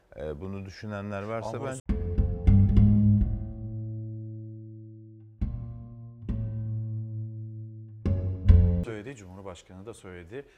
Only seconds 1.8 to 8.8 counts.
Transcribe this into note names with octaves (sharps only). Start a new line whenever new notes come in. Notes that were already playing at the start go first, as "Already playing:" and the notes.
F2
F2
G2
G2
G#2
A2
A#2
A2
F#2
F2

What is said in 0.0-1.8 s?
e, bunu düşünenler varsa Ama bence...